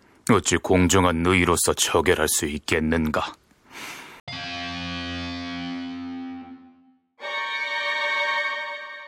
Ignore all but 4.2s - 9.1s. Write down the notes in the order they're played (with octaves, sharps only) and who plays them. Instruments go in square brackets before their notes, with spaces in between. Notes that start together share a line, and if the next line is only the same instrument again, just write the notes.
[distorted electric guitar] C4 F5
[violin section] D5 A#5 C#6 G6 A#6 C#7